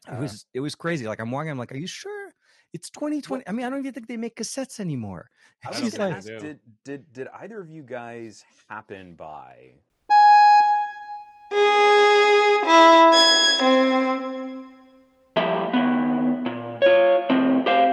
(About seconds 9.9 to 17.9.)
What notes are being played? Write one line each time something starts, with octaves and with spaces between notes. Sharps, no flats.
G#5
G#4
E4
G#6
C4
F3 G3 A#3 G4 E5
D#2 B3
A#2
F4 C#5
A2 C3 F3 C4
G4 C5 F5